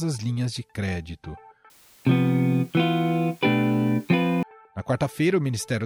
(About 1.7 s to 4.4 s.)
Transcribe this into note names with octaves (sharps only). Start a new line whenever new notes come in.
C3 F3 B3
E3 B3 F4
B2 A3 D4 G4 B4
F3 C4 F4 B4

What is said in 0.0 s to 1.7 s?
as linhas de crédito.